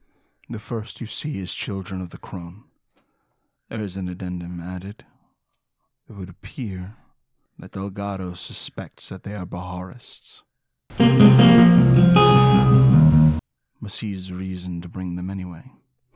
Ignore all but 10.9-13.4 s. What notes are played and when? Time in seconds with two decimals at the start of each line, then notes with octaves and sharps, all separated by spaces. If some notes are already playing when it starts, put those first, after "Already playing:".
11.00 C3 A#3
11.20 C3 G#3
11.39 F3 A#3
11.58 F3
11.77 C2
11.97 F3
12.16 C2 G#4
12.35 C2
12.55 C2
12.74 C2
12.93 D#2
13.12 D#2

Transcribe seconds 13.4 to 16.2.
sees reason to bring them anyway.